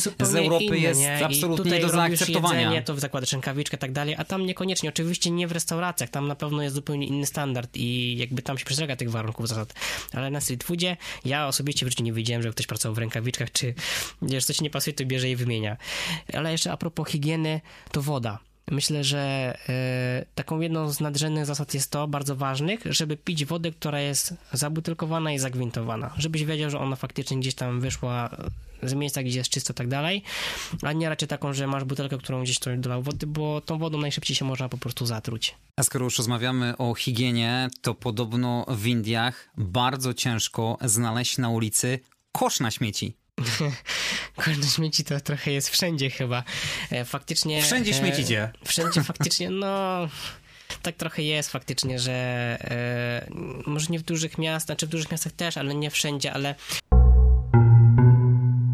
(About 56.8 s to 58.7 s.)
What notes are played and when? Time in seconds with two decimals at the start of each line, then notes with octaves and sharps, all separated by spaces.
56.92 B1
57.54 A#2
57.98 B2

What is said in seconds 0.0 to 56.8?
z Europy inne, jest nie? absolutnie nie do zaakceptowania. Jedzenie, to zakładasz rękawiczkę i tak dalej, a tam niekoniecznie. Oczywiście nie w restauracjach, tam na pewno jest zupełnie inny standard i jakby tam się przestrzega tych warunków, zasad. Ale na street foodzie ja osobiście w życiu nie widziałem, że ktoś pracował w rękawiczkach, czy wiesz, coś nie pasuje, to bierze i wymienia. Ale jeszcze a propos higieny, to woda. Myślę, że y, taką jedną z nadrzędnych zasad jest to, bardzo ważnych, żeby pić wodę, która jest zabutelkowana i zagwintowana. Żebyś wiedział, że ona faktycznie gdzieś tam wyszła z miejsca, gdzie jest czysto i tak dalej, a nie raczej taką, że masz butelkę, którą gdzieś to dolał wody, bo tą wodą najszybciej się można po prostu zatruć. A skoro już rozmawiamy o higienie, to podobno w Indiach bardzo ciężko znaleźć na ulicy kosz na śmieci. Kosz śmieci to trochę jest wszędzie chyba. E, faktycznie... Wszędzie. E, wszędzie faktycznie, no tak trochę jest faktycznie, że e, może nie w dużych miastach, znaczy w dużych miastach też, ale nie wszędzie, ale